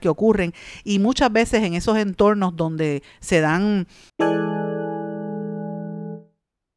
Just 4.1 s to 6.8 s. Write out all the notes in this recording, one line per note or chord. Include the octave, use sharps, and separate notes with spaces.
E3 G#3 A4 D5 G#5 F#6